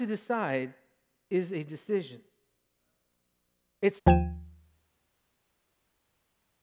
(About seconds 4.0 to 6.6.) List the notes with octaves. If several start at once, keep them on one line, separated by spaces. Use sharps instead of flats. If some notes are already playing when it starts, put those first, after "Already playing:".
D#2 F3 G5 G#6 D#7 E7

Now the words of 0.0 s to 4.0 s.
to decide is a decision. It's